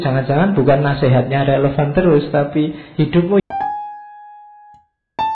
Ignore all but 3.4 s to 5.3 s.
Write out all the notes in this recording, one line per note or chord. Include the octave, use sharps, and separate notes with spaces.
G5
G#5
A5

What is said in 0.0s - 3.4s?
jangan-jangan bukan nasihatnya relevan terus Tapi hidupmu